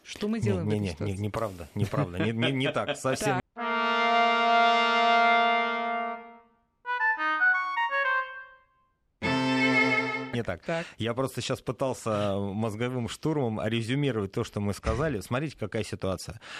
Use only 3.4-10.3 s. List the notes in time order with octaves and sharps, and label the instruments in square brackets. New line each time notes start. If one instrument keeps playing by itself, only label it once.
[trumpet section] A3 A#3 [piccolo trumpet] F5
[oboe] B4
A5
D#4
F#5
C#6
A#5
C#5
C5
[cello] C3 A4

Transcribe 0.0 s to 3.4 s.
Что мы делаем не, в не, этой не, неправда, неправда, не, не, не так, совсем